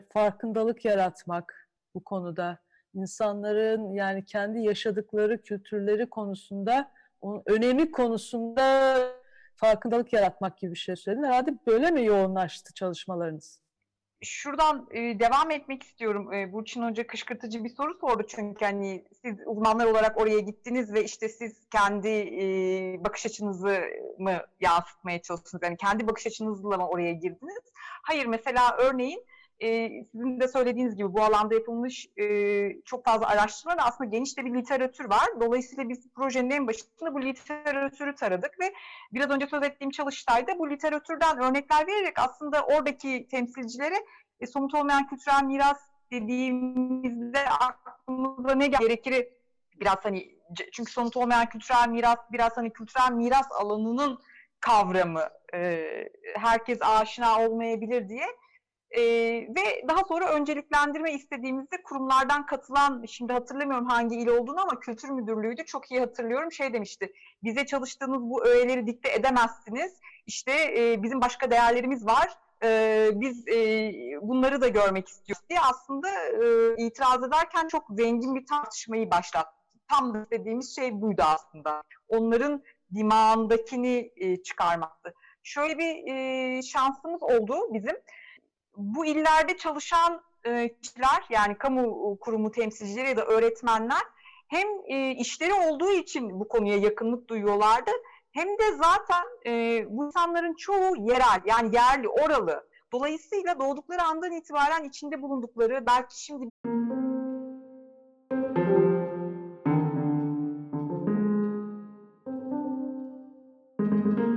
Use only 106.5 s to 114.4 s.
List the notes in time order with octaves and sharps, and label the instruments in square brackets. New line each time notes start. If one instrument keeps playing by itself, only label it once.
[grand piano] A#3
C4
C4
C4
F3
G3
F3
D3
D#3
D3
D3
F3
G#3
C4
C4
D4
C4
G#3
G#3
G#3
A#3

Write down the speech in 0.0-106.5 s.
farkındalık yaratmak bu konuda insanların yani kendi yaşadıkları kültürleri konusunda onun önemi konusunda farkındalık yaratmak gibi bir şey söyledin. Herhalde böyle mi yoğunlaştı çalışmalarınız? şuradan e, devam etmek istiyorum. E, Burçin Hoca kışkırtıcı bir soru sordu çünkü hani siz uzmanlar olarak oraya gittiniz ve işte siz kendi e, bakış açınızı mı yansıtmaya çalıştınız? Yani kendi bakış açınızla mı oraya girdiniz? Hayır mesela örneğin e, sizin de söylediğiniz gibi bu alanda yapılmış e, çok fazla araştırma ve aslında geniş de bir literatür var. Dolayısıyla biz projenin en başında bu literatürü taradık ve biraz önce söz ettiğim çalıştayda bu literatürden örnekler vererek aslında oradaki temsilcilere e, somut olmayan kültürel miras dediğimizde aklımıza ne gerekir biraz hani çünkü somut olmayan kültürel miras biraz hani kültürel miras alanının kavramı e, herkes aşina olmayabilir diye ee, ve daha sonra önceliklendirme istediğimizde kurumlardan katılan, şimdi hatırlamıyorum hangi il olduğunu ama kültür müdürlüğüydü, çok iyi hatırlıyorum, şey demişti, bize çalıştığınız bu öğeleri dikte edemezsiniz, işte e, bizim başka değerlerimiz var, e, biz e, bunları da görmek istiyoruz diye aslında e, itiraz ederken çok zengin bir tartışmayı başlattı. Tam da istediğimiz şey buydu aslında. Onların dimağındakini e, çıkarmaktı. Şöyle bir e, şansımız oldu bizim bu illerde çalışan e, kişiler yani kamu kurumu temsilcileri ya da öğretmenler hem e, işleri olduğu için bu konuya yakınlık duyuyorlardı hem de zaten e, bu insanların çoğu yerel yani yerli, oralı. Dolayısıyla doğdukları andan itibaren içinde bulundukları, belki şimdi